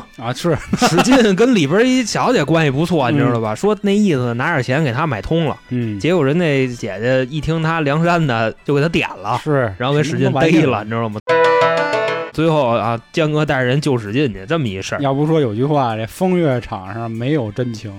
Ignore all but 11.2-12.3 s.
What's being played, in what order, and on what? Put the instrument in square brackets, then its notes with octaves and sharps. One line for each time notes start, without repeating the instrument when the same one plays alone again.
[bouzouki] E3 [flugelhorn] B4
[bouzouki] D4
E3
D4
A3
E3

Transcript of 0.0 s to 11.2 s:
啊是 史进跟里边一小姐关系不错，你知道吧？说那意思拿点钱给他买通了，嗯结果人那姐姐一听他梁山的，就给他点了。是，然后给史进逮了，你知道吗？